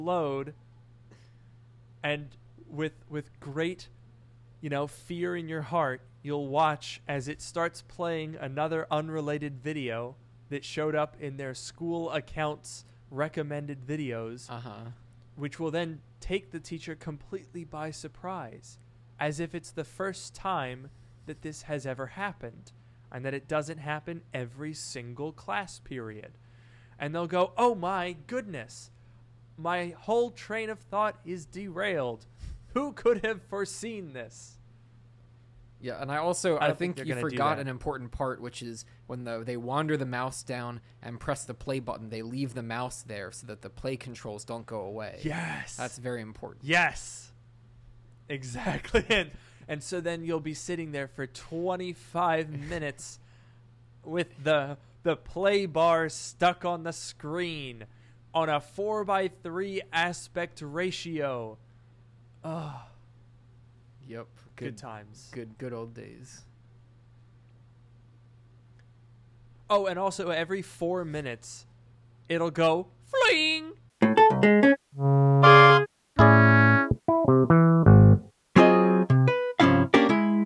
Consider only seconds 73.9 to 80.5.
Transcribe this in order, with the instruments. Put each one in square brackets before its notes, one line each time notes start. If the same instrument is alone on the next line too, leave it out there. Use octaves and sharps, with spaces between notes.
[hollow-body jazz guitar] A2
A4
C2
G#3
C#4
[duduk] C#3
[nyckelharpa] G#4 [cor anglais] D5 [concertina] F5 C6
[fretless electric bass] A2 [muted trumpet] C#4 [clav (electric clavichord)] E4 G#4 D5
[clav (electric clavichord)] E4
C3
E3
G#1
[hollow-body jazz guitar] F#3 C4 F4 G#4 C#5 D#5
C3
B4
C2 G2 F3 C#4 E4 F5
A#3 C#4 D4 G4 A#4 D5
G#3 E4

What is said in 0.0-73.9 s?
load and with with great you know fear in your heart you'll watch as it starts playing another unrelated video that showed up in their school accounts recommended videos uh huh. which will then take the teacher completely by surprise as if it's the first time that this has ever happened and that it doesn't happen every single class period and they'll go oh my goodness my whole train of thought is derailed who could have foreseen this Yeah, and I also I I, think think, you forgot an important part, which is when the they wander the mouse down and press the play button, they leave the mouse there so that the play controls don't go away. yes that's very important. Yes. Exactly. And so then you'll be sitting there for 25 minutes with the the play bar stuck on the screen on a 4 by 3 aspect ratio. Oh, Yep. good, Good times. Good good old days. Oh, and also every 4 minutes it'll go fling